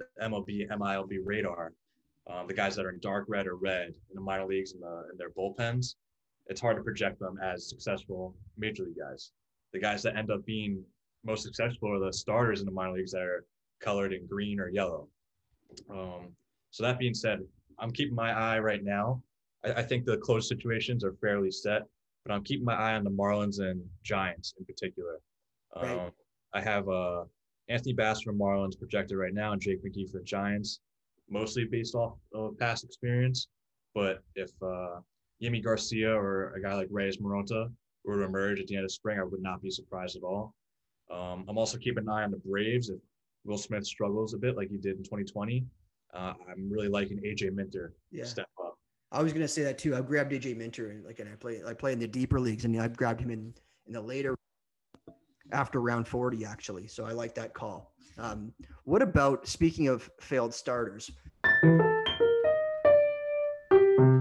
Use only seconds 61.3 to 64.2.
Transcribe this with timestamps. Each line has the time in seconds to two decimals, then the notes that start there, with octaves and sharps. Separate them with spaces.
61.44 A6
61.63 E3
61.79 A4
62.06 G7
62.20 A#4
62.44 D#5
62.85 D5
63.71 G4
63.98 C3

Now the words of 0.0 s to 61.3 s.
MLB, MILB radar, um, the guys that are in dark red or red in the minor leagues and the, in their bullpens, it's hard to project them as successful major league guys. The guys that end up being most successful are the starters in the minor leagues that are colored in green or yellow. Um, so that being said, I'm keeping my eye right now. I, I, think the close situations are fairly set, but I'm keeping my eye on the Marlins and Giants in particular. Right. Um, I have uh, Anthony Bass from Marlins projected right now and Jake McGee for the Giants mostly based off of past experience. But if uh, Yimi Garcia or a guy like Reyes Moronta were to emerge at the end of spring, I would not be surprised at all. Um, I'm also keeping an eye on the Braves. If Will Smith struggles a bit like he did in 2020, uh, I'm really liking AJ Minter yeah. step up. I was gonna say that too. I've grabbed AJ Minter and like, and I play I play in the deeper leagues, and I've grabbed him in in the later after round 40 actually so i like that call. Um, what about speaking of failed starters